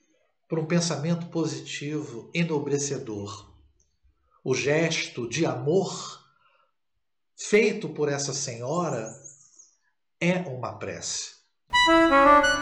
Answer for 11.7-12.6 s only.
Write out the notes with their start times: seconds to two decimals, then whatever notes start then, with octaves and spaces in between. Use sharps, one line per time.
11.74 B5
11.87 E4
12.11 C#4
12.24 D4
12.43 F#6